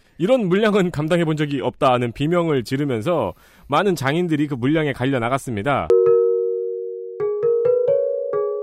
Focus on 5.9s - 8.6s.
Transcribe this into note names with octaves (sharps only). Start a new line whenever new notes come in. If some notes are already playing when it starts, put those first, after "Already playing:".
Already playing: F#4 A#4
A#4
G#4
A#4
B4
C#5
G#4